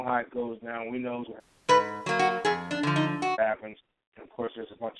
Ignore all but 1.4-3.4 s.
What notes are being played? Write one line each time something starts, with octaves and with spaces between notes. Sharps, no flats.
G#2 B4
F#3 A#3
F#4
F2 G#4
D4
D3 F3
D#4
F#4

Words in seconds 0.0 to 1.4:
how it goes down. We know what